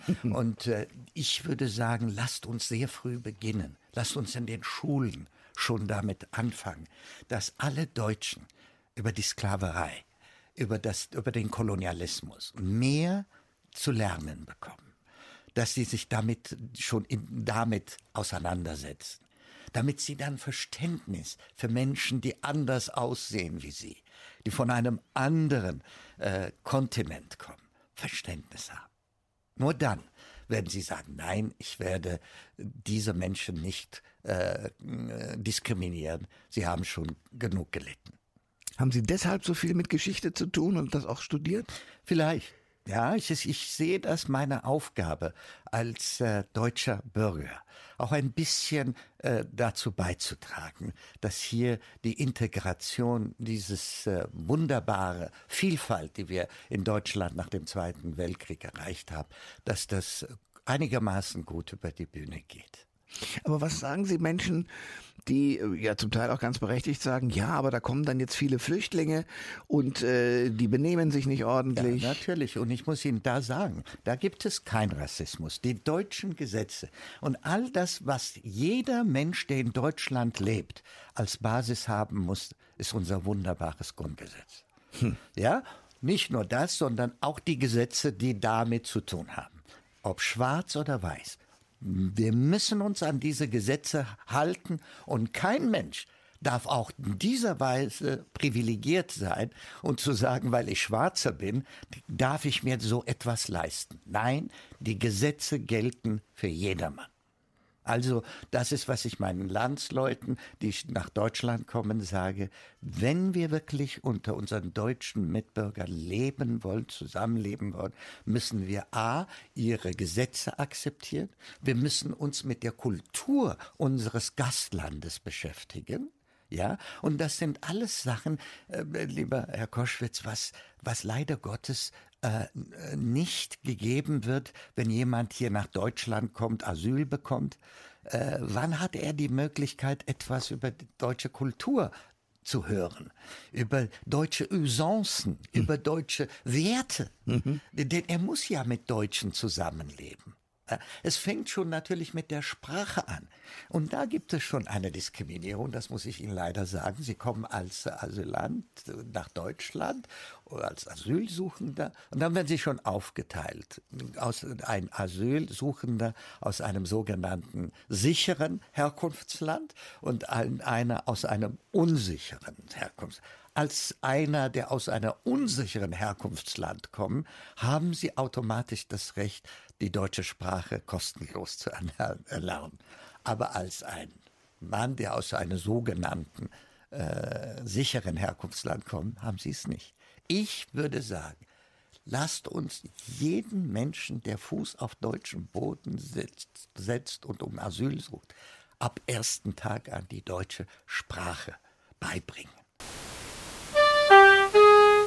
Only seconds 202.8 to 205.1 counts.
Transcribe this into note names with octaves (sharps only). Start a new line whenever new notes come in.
D5
G4
G#4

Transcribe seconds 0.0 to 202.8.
und äh, ich würde sagen, lasst uns sehr früh beginnen. Lasst uns in den Schulen schon damit anfangen, dass alle Deutschen über die Sklaverei, über, das, über den Kolonialismus mehr zu lernen bekommen dass sie sich damit schon in, damit auseinandersetzen, damit sie dann Verständnis für Menschen, die anders aussehen wie sie, die von einem anderen äh, Kontinent kommen, Verständnis haben. Nur dann werden sie sagen, nein, ich werde diese Menschen nicht äh, diskriminieren. Sie haben schon genug gelitten. haben Sie deshalb so viel mit Geschichte zu tun und das auch studiert? Vielleicht. Ja, ich, ich sehe das meine Aufgabe als äh, deutscher Bürger, auch ein bisschen äh, dazu beizutragen, dass hier die Integration dieses äh, wunderbare Vielfalt, die wir in Deutschland nach dem Zweiten Weltkrieg erreicht haben, dass das einigermaßen gut über die Bühne geht. Aber was sagen Sie Menschen, die äh, ja zum Teil auch ganz berechtigt sagen, ja, aber da kommen dann jetzt viele Flüchtlinge und äh, die benehmen sich nicht ordentlich. Ja, natürlich. Und ich muss Ihnen da sagen, da gibt es keinen Rassismus. Die deutschen Gesetze und all das, was jeder Mensch, der in Deutschland lebt, als Basis haben muss, ist unser wunderbares Grundgesetz. Ja? Nicht nur das, sondern auch die Gesetze, die damit zu tun haben. Ob schwarz oder weiß. Wir müssen uns an diese Gesetze halten und kein Mensch darf auch in dieser Weise privilegiert sein und zu sagen, weil ich Schwarzer bin, darf ich mir so etwas leisten. Nein, die Gesetze gelten für jedermann. Also, das ist, was ich meinen Landsleuten, die nach Deutschland kommen, sage. Wenn wir wirklich unter unseren deutschen Mitbürgern leben wollen, zusammenleben wollen, müssen wir A, ihre Gesetze akzeptieren. Wir müssen uns mit der Kultur unseres Gastlandes beschäftigen. Ja, und das sind alles Sachen, äh, lieber Herr Koschwitz, was, was leider Gottes äh, nicht gegeben wird, wenn jemand hier nach Deutschland kommt, Asyl bekommt. Äh, wann hat er die Möglichkeit, etwas über die deutsche Kultur zu hören, über deutsche Usancen, über deutsche Werte. Denn er muss ja mit Deutschen zusammenleben. Es fängt schon natürlich mit der Sprache an. Und da gibt es schon eine Diskriminierung, das muss ich Ihnen leider sagen. Sie kommen als Asylant nach Deutschland oder als Asylsuchender und dann werden Sie schon aufgeteilt. Aus, ein Asylsuchender aus einem sogenannten sicheren Herkunftsland und ein, einer aus einem unsicheren Herkunftsland als einer, der aus einer unsicheren Herkunftsland kommt, haben sie automatisch das Recht, die deutsche Sprache kostenlos zu erlernen. Aber als ein Mann, der aus einem sogenannten äh, sicheren Herkunftsland kommt, haben sie es nicht. Ich würde sagen, lasst uns jeden Menschen, der Fuß auf deutschem Boden setzt, setzt und um Asyl sucht, ab ersten Tag an die deutsche Sprache beibringen.